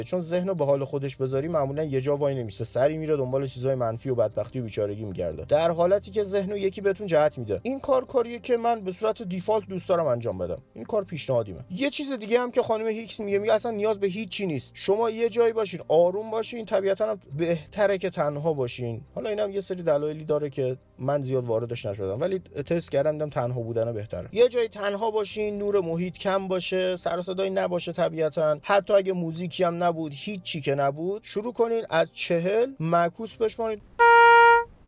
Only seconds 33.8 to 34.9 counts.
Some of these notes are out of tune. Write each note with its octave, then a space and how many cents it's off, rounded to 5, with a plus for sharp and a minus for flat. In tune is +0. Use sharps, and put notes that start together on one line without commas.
A#4 +10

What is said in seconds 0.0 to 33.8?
چون ذهن رو به حال خودش بذاری معمولا یه جا وای نمیسته. سری میره دنبال چیزای منفی و بدبختی و بیچارگی میگرده. در حالتی که ذهن رو یکی بهتون جهت میده. این کار کاریه که من به صورت default دوست دارم انجام بدم. این کار پیشنهادیمه. یه چیز دیگه هم که خانم هیکس میگه میگه اصلا نیاز به هیچ چی نیست. شما یه جایی باشین آروم باشین طبیعتا بهتره که تنها باشین. حالا اینم یه سری دلایلی داره که من زیاد واردش نشدم. ولی تست کردم دیدم تنها بودن بهتره. یه جایی تنها باشین نور محیط کم باشه سر صدایی نباشه طبیعتا. حتی اگه موزیکی هم نبود هیچ چی که نبود شروع کنین از چهل معکوس بشمارید